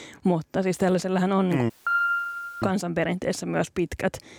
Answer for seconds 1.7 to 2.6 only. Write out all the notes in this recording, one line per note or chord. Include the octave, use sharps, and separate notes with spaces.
F6